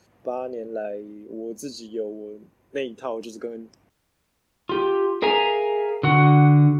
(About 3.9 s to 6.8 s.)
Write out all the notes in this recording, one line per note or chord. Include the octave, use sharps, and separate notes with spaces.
F4 G4
G#4 A#4 E5 F5 G#5 A#5
D3 F#4 F#5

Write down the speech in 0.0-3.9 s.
八年来，我自己有我那一套，就是跟